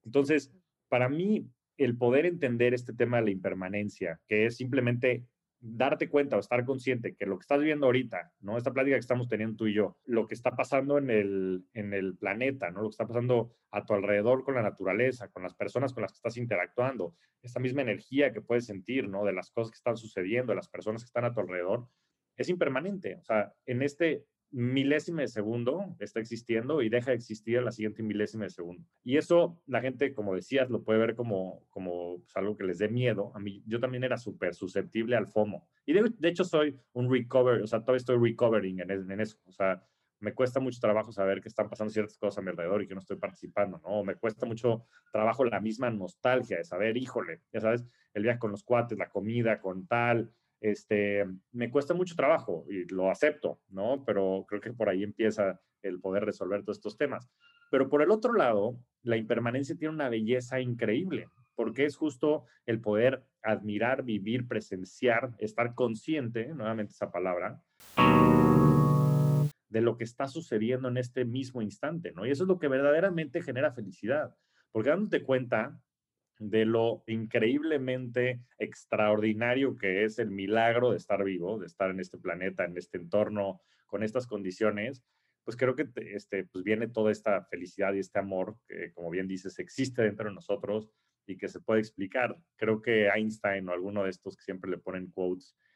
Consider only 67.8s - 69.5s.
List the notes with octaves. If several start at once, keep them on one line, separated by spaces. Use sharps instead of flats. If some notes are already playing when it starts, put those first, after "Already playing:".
D#2 B2 F#3
D3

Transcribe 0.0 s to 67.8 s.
Entonces, para mí, el poder entender este tema de la impermanencia, que es simplemente darte cuenta o estar consciente que lo que estás viendo ahorita, ¿no? Esta plática que estamos teniendo tú y yo, lo que está pasando en el, en el planeta, ¿no? Lo que está pasando a tu alrededor con la naturaleza, con las personas con las que estás interactuando, esta misma energía que puedes sentir, ¿no? De las cosas que están sucediendo, de las personas que están a tu alrededor, es impermanente. O sea, en este milésima de segundo está existiendo y deja de existir a la siguiente milésima de segundo. Y eso la gente, como decías, lo puede ver como, como pues, algo que les dé miedo. A mí, yo también era súper susceptible al FOMO. Y de, hecho soy un recover, o sea, todavía estoy recovering en, en, eso. O sea, me cuesta mucho trabajo saber que están pasando ciertas cosas a mi alrededor y que no estoy participando, ¿no? Me cuesta mucho trabajo la misma nostalgia de saber, híjole, ya sabes, el viaje con los cuates, la comida con tal, este, me cuesta mucho trabajo y lo acepto, ¿no? Pero creo que por ahí empieza el poder resolver todos estos temas. Pero por el otro lado, la impermanencia tiene una belleza increíble, porque es justo el poder admirar, vivir, presenciar, estar consciente, nuevamente esa palabra,